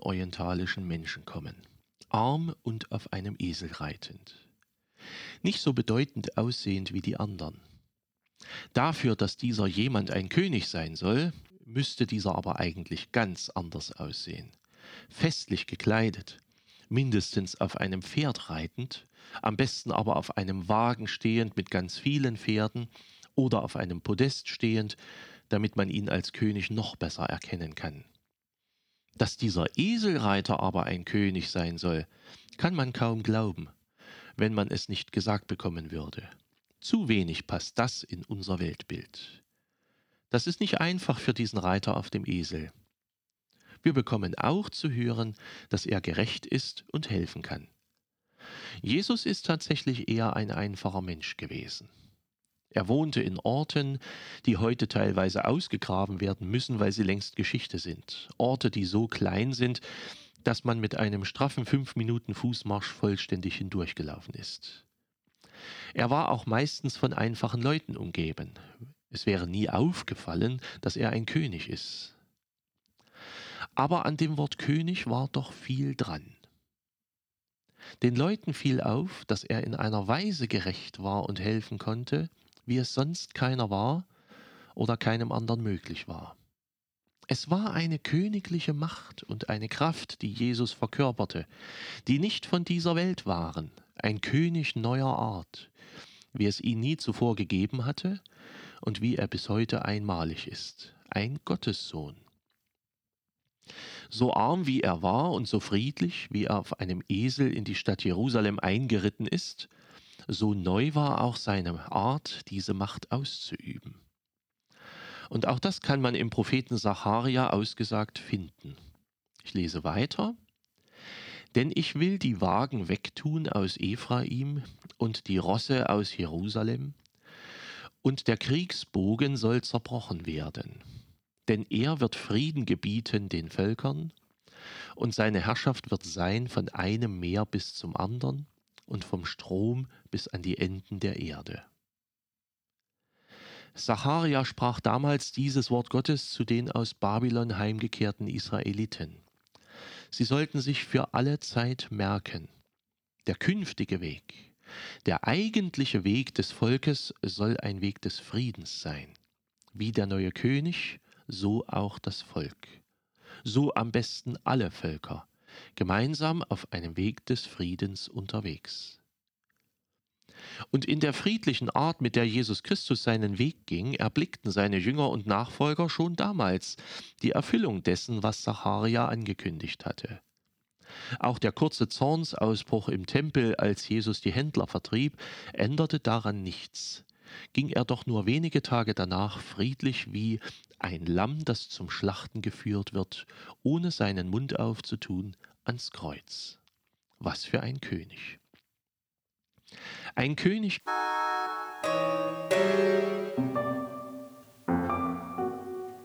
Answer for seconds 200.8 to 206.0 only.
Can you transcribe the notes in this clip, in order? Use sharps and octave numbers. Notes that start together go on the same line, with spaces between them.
D#4 F#4 A4 G#5
E3 D#4 C#5
F#3 G3 G4 G#4 E5
C3
D5
F2
D6
F#4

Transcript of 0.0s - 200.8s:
orientalischen Menschen kommen, arm und auf einem Esel reitend. Nicht so bedeutend aussehend wie die anderen. Dafür, dass dieser jemand ein König sein soll, müsste dieser aber eigentlich ganz anders aussehen. Festlich gekleidet, mindestens auf einem Pferd reitend, am besten aber auf einem Wagen stehend mit ganz vielen Pferden oder auf einem Podest stehend, damit man ihn als König noch besser erkennen kann. Dass dieser Eselreiter aber ein König sein soll, kann man kaum glauben, wenn man es nicht gesagt bekommen würde. Zu wenig passt das in unser Weltbild. Das ist nicht einfach für diesen Reiter auf dem Esel. Wir bekommen auch zu hören, dass er gerecht ist und helfen kann. Jesus ist tatsächlich eher ein einfacher Mensch gewesen. Er wohnte in Orten, die heute teilweise ausgegraben werden müssen, weil sie längst Geschichte sind. Orte, die so klein sind, dass man mit einem straffen fünf Minuten Fußmarsch vollständig hindurchgelaufen ist. Er war auch meistens von einfachen Leuten umgeben. Es wäre nie aufgefallen, dass er ein König ist. Aber an dem Wort König war doch viel dran. Den Leuten fiel auf, dass er in einer Weise gerecht war und helfen konnte, wie es sonst keiner war oder keinem anderen möglich war. Es war eine königliche Macht und eine Kraft, die Jesus verkörperte, die nicht von dieser Welt waren, ein König neuer Art, wie es ihn nie zuvor gegeben hatte und wie er bis heute einmalig ist, ein Gottessohn. So arm wie er war und so friedlich, wie er auf einem Esel in die Stadt Jerusalem eingeritten ist, so neu war auch seine Art, diese Macht auszuüben. Und auch das kann man im Propheten Sacharia ausgesagt finden. Ich lese weiter. Denn ich will die Wagen wegtun aus Ephraim und die Rosse aus Jerusalem, und der Kriegsbogen soll zerbrochen werden. Denn er wird Frieden gebieten den Völkern, und seine Herrschaft wird sein von einem Meer bis zum anderen und vom Strom bis an die Enden der Erde. Sacharia sprach damals dieses Wort Gottes zu den aus Babylon heimgekehrten Israeliten. Sie sollten sich für alle Zeit merken, der künftige Weg, der eigentliche Weg des Volkes soll ein Weg des Friedens sein. Wie der neue König, so auch das Volk. So am besten alle Völker, gemeinsam auf einem Weg des Friedens unterwegs. Und in der friedlichen Art, mit der Jesus Christus seinen Weg ging, erblickten seine Jünger und Nachfolger schon damals die Erfüllung dessen, was Zacharia angekündigt hatte. Auch der kurze Zornsausbruch im Tempel, als Jesus die Händler vertrieb, änderte daran nichts. Ging er doch nur wenige Tage danach friedlich wie ein Lamm, das zum Schlachten geführt wird, ohne seinen Mund aufzutun, ans Kreuz. Was für ein König. Ein König